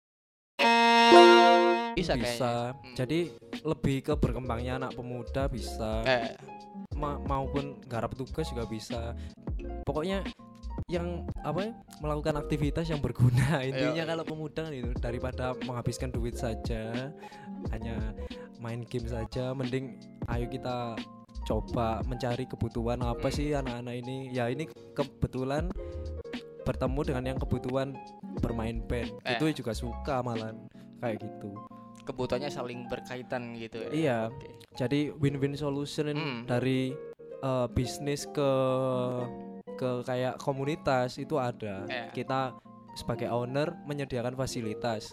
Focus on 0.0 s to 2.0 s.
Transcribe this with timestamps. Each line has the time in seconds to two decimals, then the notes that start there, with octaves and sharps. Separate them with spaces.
0.59 A#3
1.12 F4 C5 F5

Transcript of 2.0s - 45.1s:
Bisa bisa. Hmm. jadi lebih ke berkembangnya anak pemuda bisa Eh, ma- maupun garap tugas juga bisa pokoknya yang apa ya, melakukan aktivitas yang berguna intinya Iya. kalau pemuda itu daripada menghabiskan duit saja hanya main game saja mending ayo kita coba mencari kebutuhan apa Hmm. sih anak-anak ini ya ini kebetulan bertemu dengan yang kebutuhan bermain band Eh. itu juga suka malan kayak gitu kebutuhannya saling berkaitan gitu ya. Iya. Oke. jadi win-win solution Hmm. dari eh, bisnis ke ke kayak komunitas itu ada. Iya. Kita sebagai owner menyediakan fasilitas.